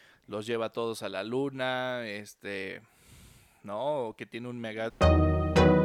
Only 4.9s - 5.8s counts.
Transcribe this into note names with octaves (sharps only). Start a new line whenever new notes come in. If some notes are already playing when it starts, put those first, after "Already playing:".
E2 D#3 F#3 D#5
E2 D#3 F#3 B4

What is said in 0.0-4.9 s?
los lleva a todos a la luna, este, ¿no? O que tiene un mega...